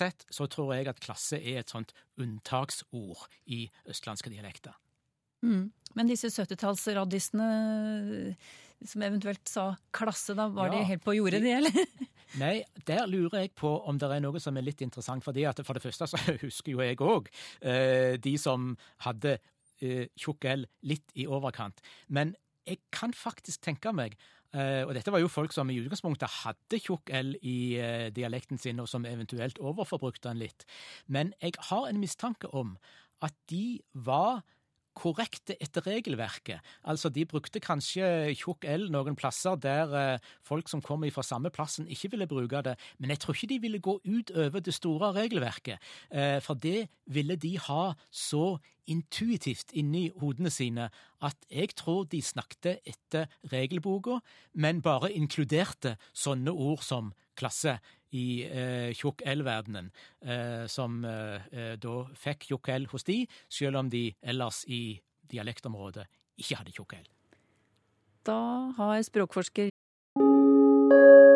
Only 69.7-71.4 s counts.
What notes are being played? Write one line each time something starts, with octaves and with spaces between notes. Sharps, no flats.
C#4 G#4
C#5